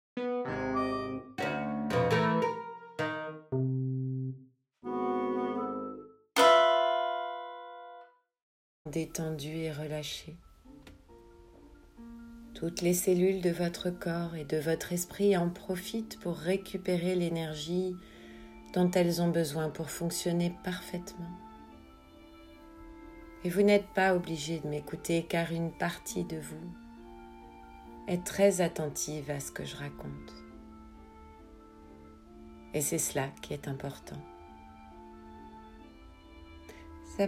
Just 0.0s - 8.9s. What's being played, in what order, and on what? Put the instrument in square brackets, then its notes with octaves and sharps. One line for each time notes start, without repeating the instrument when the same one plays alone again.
[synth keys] B3
[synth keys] G#1 C3 [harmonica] G#3
[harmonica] D#5 D6
[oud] D2 C#4 F#4
F2 B2
E3 A3 A#4
A#4
D#3
[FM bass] C3
[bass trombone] G#1 [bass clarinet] B3 [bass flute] F#4
[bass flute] A4
[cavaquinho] F4 B4 E5